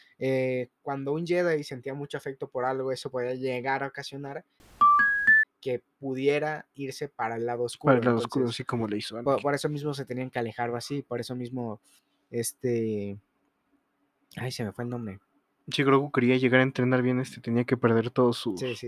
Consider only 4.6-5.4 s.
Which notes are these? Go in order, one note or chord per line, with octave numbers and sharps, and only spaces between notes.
D6
G#6
A6